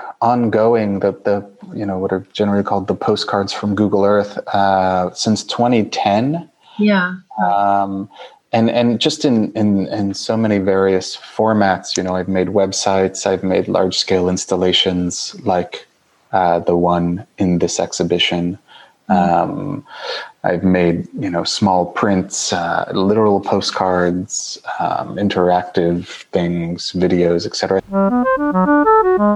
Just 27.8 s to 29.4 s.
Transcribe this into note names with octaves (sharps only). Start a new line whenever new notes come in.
G3
B3
C5
D4
F#3
D4
A4
F#4
G#3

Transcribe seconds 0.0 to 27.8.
ongoing. The the you know, what are generally called the postcards from Google Earth uh, since 2010. Yeah. Um, and and just in, in in so many various formats you know i've made websites i've made large scale installations like uh, the one in this exhibition um, I've made you know small prints, uh, literal postcards, um, interactive things, videos, etc.